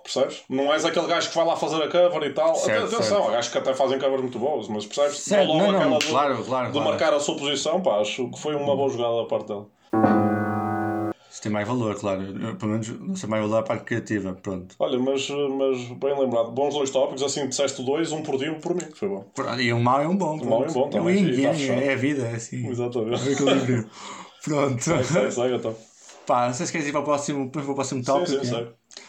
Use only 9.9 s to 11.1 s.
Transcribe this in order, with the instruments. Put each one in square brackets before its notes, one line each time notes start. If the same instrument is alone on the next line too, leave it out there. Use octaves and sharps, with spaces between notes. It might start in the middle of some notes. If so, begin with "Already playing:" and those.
[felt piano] A2
G#2
A2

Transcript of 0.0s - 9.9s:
percebes? Não és aquele gajo que vai lá fazer a cover e tal. Certo, Atenção, certo. há gajos que até fazem covers muito boas, mas percebes? Certo, logo não, não, aquela de, claro, claro, de claro. marcar a sua posição, pá, acho que foi uma boa jogada da parte dela.